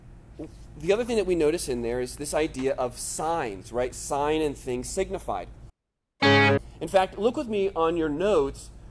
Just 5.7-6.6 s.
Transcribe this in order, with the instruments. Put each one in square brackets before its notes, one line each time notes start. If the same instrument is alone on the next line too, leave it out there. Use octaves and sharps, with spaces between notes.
[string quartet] G#2 C#3 C#5 [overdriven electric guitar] C#4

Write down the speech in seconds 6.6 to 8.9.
In fact, look with me on your notes.